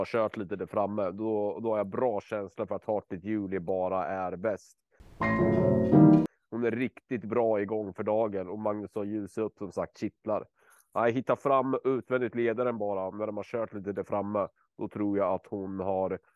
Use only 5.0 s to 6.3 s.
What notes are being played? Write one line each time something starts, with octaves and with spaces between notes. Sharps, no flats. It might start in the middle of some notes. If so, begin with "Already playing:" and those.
A1 C6 A#6 C7
C#2 F#2 A2
F#2 A2 C3
D#3 E3 G3 A#3 D#4